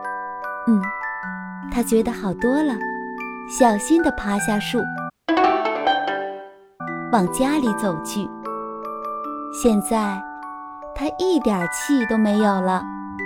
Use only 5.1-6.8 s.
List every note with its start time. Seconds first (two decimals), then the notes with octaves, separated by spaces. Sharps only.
5.28 E4
5.37 F#4
5.44 A3 G4
5.65 A4
5.75 D3
5.87 G5
6.07 G3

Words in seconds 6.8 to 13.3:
往家里走去。现在他一点气都没有了，